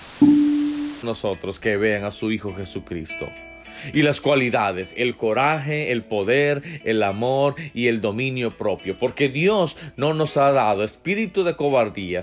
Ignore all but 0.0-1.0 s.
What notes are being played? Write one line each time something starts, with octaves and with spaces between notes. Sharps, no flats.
D4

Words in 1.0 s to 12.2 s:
nosotros, que vean a su Hijo Jesucristo. Y las cualidades, el coraje, el poder, el amor y el dominio propio. Porque Dios no nos ha dado espíritu de cobardía,